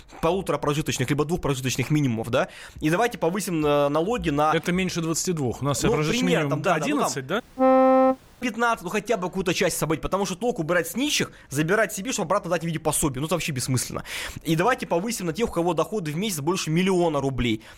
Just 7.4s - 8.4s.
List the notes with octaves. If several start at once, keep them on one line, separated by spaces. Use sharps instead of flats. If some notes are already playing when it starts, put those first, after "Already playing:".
C4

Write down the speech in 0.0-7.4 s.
полутора прожиточных, либо двух прожиточных минимумов, да, и давайте повысим э, налоги на... Это меньше 22, у нас ну, прожиточный пример, минимум там, да, 11, да, ну, там,